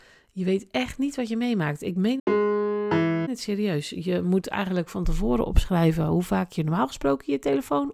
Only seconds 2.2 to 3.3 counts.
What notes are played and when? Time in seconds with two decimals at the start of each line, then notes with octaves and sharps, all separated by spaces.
2.27 G#3
2.91 E3